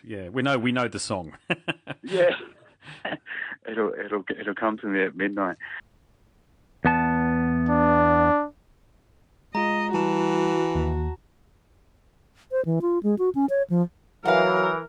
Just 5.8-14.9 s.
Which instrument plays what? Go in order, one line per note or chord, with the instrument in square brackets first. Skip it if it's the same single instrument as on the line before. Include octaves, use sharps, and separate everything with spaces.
[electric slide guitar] E2 B3 A5
[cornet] D4
[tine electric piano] G#3 F4 [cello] D#5 [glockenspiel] A#5
[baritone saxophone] E3 [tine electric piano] G3 [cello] F#4 [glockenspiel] A5 E7
[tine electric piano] D#2
[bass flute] C5
E3
F4
G#3
F#4
C#4
C#5
F3
[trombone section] E3 [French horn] F#3 [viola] A#4 [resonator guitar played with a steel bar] F5 F#5